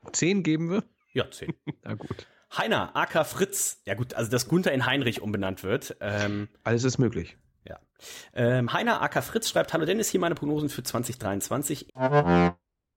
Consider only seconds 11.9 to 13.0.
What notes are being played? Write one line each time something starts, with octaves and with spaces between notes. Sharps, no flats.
C3
D3
F2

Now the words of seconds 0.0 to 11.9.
Zehn geben wir? Ja, 10. Na gut. Heiner, AK Fritz. Ja gut, also dass Gunther in Heinrich umbenannt wird. Ähm, Alles ist möglich. ja. Ähm, Heiner, AK Fritz schreibt, Hallo Dennis, hier meine Prognosen für 2023.